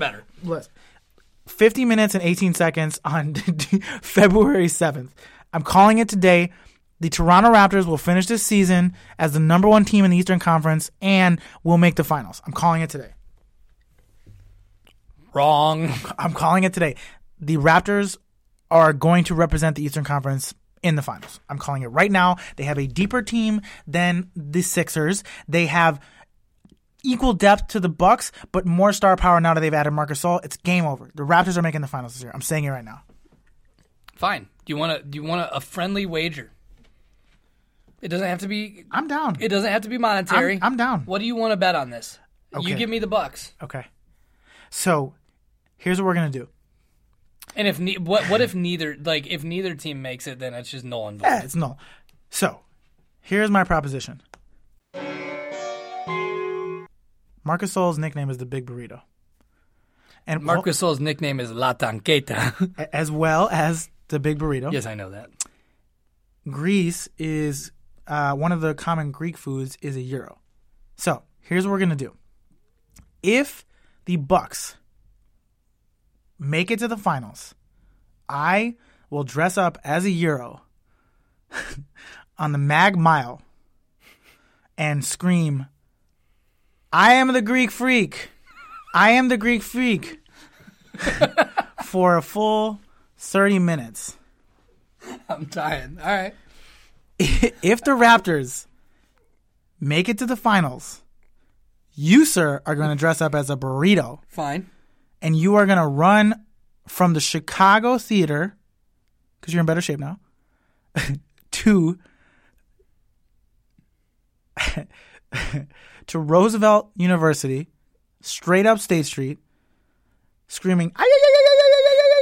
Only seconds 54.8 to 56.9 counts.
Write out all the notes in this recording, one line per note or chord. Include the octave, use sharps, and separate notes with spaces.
F#2 B2 D3 C#5
D5
A#3 F#4
F#5
E3 G#3 F#4 C6 C7